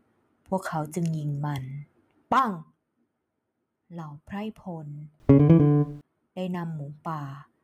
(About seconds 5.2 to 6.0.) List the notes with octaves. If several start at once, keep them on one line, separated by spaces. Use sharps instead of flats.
C#3
D3
E3
D3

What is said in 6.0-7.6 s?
ได้นำหมูป่า